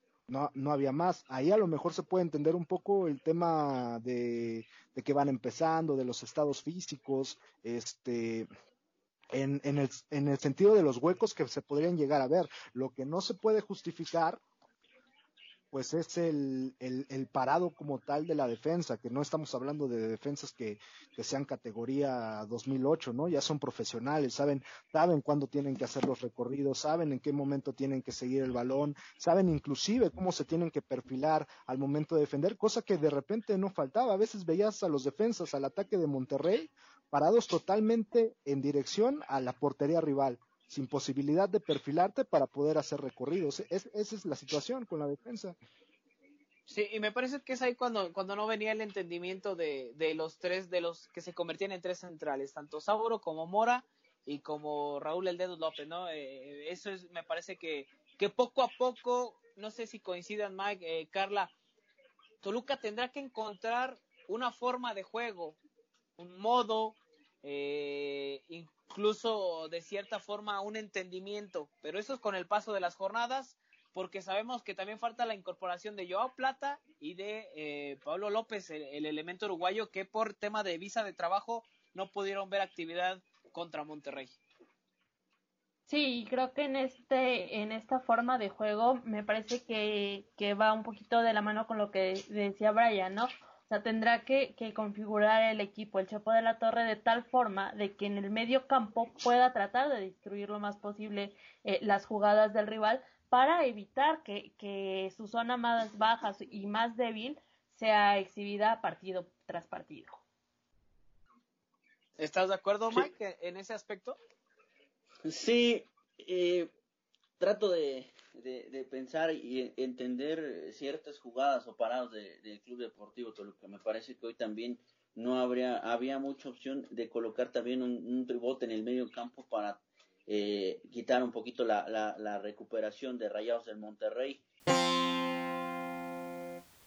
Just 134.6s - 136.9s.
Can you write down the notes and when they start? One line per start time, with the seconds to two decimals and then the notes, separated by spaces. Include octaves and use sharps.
134.67 F3 C4